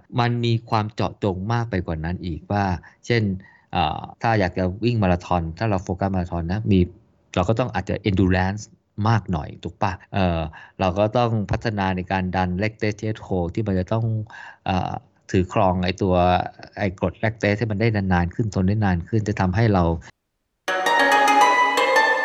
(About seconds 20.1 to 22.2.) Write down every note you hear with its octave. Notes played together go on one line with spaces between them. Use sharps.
F#3
A#5
C#4
G#4
G#4
B5
C5
A5